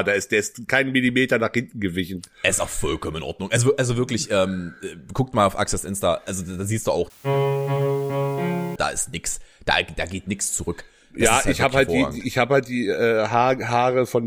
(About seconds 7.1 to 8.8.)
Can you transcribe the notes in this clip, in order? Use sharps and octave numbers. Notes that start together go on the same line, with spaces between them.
C#3
C#3
C#3
F3